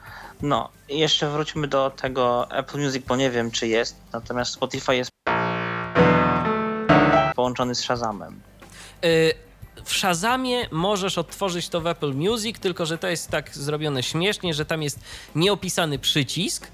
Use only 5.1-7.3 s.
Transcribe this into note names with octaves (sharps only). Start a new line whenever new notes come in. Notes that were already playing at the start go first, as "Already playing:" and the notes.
A#1
E2 B2 D3 F#3 B3
A3
C#2 D3 D#3 C#5 E5 F#5
E5 G5